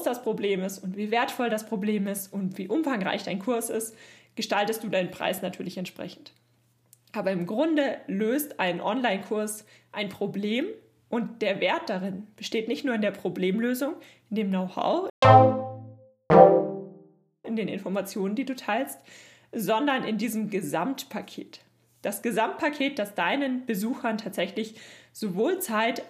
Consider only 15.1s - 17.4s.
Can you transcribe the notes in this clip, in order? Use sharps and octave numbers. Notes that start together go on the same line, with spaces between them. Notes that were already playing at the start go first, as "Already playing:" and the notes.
A2 C4
D#3 F3 G3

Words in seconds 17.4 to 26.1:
in den Informationen, die du teilst, sondern in diesem Gesamtpaket. Das Gesamtpaket, das deinen Besuchern tatsächlich sowohl Zeit